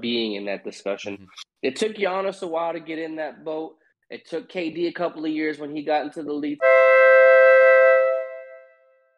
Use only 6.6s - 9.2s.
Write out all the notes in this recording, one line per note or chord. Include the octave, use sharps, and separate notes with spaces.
C5 E5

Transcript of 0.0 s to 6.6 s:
being in that discussion. Mm-hmm. It took Giannis a while to get in that boat. It took KD a couple of years when he got into the league